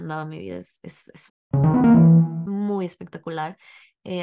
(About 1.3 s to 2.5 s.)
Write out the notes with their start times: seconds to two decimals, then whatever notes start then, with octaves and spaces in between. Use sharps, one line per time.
1.53 C#3
1.63 D#3
1.74 B3
1.84 A#3
1.94 E3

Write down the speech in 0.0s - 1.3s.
han dado a mi vida es, es,